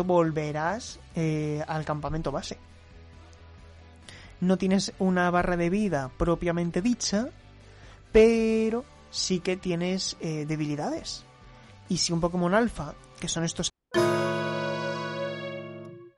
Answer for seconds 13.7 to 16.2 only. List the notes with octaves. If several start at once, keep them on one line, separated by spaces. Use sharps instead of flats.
A2 D#3 D#4 F4 B4 C#5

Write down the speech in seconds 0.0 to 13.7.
volverás al campamento base. No tienes una barra de vida propiamente dicha, pero sí que tienes debilidades. Y si un Pokémon alfa, que son estos